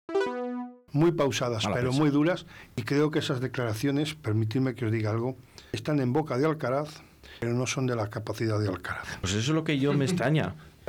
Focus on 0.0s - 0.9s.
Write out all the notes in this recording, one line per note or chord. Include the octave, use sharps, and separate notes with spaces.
E4
G4
B4
B3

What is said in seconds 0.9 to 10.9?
Muy pausadas, No pero pensado. muy duras, y creo que esas declaraciones, permitidme que os diga algo, están en boca de Alcaraz, pero no son de la capacidad de Alcaraz. Pues eso es lo que yo me extraña.